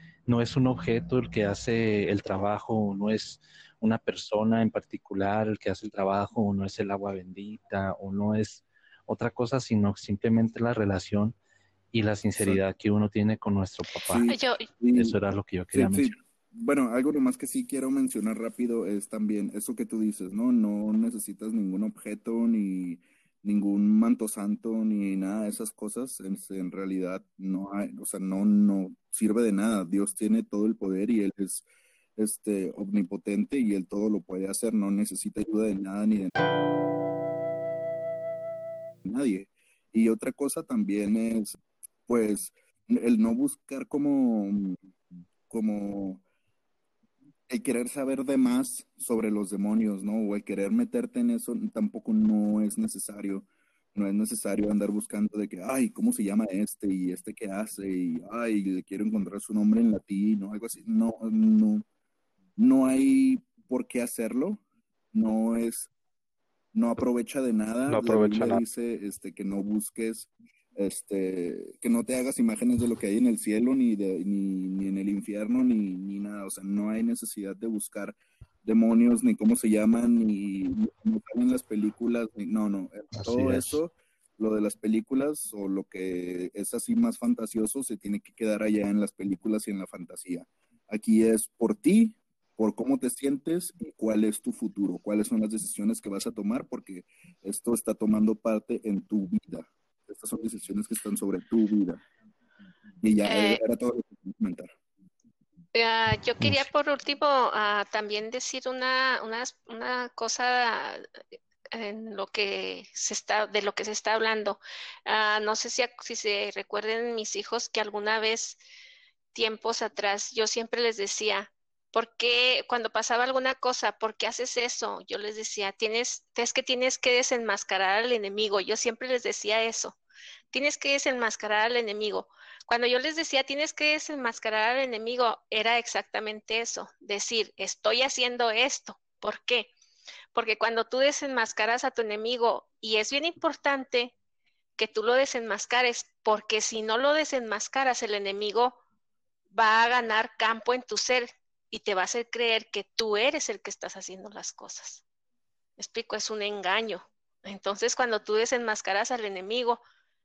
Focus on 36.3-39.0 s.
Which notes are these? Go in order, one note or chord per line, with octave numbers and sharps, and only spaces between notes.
A#2 D3 F3 B4 E5 G5